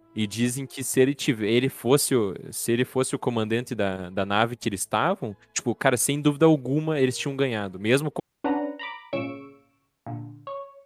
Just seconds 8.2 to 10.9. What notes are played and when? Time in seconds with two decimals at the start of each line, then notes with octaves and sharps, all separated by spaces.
8.44 C#4 D4 B4 F#5 A#5
8.79 A#5 B5 D6
9.13 G#1 A#2 C#3 C#6 E6 D7
10.07 A#2 D3
10.47 C#5